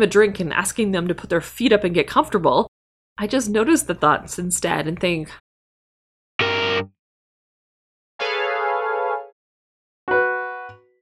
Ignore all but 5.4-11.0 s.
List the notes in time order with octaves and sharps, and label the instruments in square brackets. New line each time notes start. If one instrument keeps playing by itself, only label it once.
[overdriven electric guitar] G2 A#4
[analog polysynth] G#4 A4 B4 C#5 F5 G#5
[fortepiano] F#4 B4